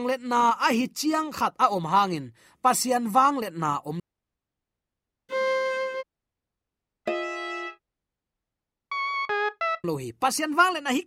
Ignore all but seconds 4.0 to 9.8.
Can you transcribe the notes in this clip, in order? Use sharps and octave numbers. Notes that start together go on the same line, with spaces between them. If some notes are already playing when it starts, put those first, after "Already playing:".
C5
F4 G#4 D#5 E5
C#6
G#4
E5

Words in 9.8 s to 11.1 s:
lo hi pasian wang let na hi